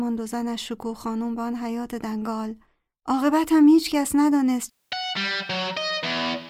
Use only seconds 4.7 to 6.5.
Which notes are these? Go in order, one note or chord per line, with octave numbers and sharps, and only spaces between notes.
F#5
G3
F#3
D#5
E2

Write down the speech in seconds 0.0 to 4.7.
ماند و زنش شکوه خانم به آن حیات دنگال عاقبت هم هیچ کس ندانست